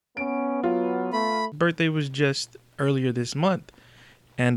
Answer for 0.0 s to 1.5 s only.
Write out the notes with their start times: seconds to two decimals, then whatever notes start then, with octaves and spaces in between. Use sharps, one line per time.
0.17 B3 C#4 D7
0.63 F#3 F4
1.13 A3 B5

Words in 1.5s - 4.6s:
birthday was just earlier this month, and